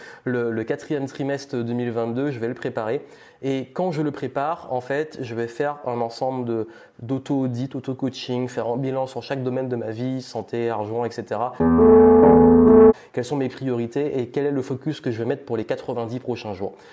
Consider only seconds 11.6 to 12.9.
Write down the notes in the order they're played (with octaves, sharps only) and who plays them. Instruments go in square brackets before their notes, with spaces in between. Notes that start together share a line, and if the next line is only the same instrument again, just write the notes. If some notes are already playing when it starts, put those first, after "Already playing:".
Already playing: [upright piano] E2
A3
E2
A3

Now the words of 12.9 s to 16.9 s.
Quelles sont mes priorités et quel est le focus que je vais mettre pour les 90 prochains jours.